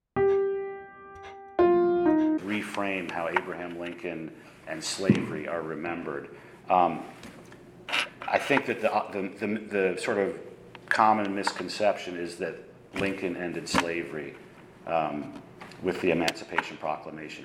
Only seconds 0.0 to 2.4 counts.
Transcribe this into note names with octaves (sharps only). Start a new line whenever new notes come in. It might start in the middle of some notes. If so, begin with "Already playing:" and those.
G4
F4
D#4